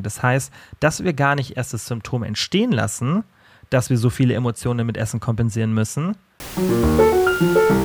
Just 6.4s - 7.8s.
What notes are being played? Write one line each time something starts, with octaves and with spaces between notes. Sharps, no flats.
F#3
A#2
D#2
A4
F#4
F6
F3
A4
C2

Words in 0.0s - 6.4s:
Das heißt, dass wir gar nicht erst das Symptom entstehen lassen, dass wir so viele Emotionen mit Essen kompensieren müssen,